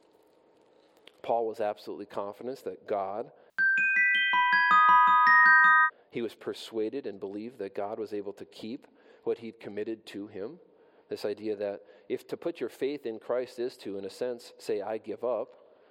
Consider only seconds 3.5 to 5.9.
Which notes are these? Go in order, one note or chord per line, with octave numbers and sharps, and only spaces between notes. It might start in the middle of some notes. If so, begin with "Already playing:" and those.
G6
D#7
B6
G7
B5
G#6
D#6
B5
D#6
A#6
G6
D#6